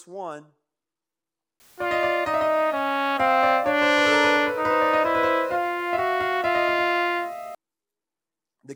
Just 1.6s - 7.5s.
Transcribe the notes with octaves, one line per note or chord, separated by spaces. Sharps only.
F4 D5
D#5
D5
D#4 D#5
E5
D#5
C#4
C4 F5
D5
D4 C#5
C5
B4
A4
A#4
B4
B4
B4
D#4
B4
C5
D5
D#5
E4 C5
B4
C5
F4 F5
E5
F#4 F5
F5
F4 E5
D#5
F5
F5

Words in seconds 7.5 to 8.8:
the